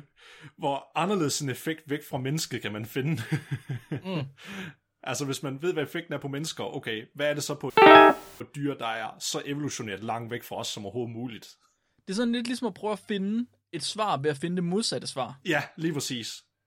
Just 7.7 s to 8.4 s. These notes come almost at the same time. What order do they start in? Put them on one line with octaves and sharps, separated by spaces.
A4 G4 D#4 E5 G#5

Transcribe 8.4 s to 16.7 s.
et dyr, der er så evolutionært langt væk fra os som overhovedet muligt? Det er sådan lidt ligesom at prøve at finde et svar ved at finde det modsatte svar. Ja, lige præcis.